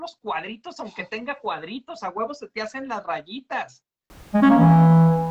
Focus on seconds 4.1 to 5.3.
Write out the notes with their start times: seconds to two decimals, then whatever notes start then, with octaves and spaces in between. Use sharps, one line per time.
4.34 G#3
4.42 C#4
4.50 A#3
4.58 E3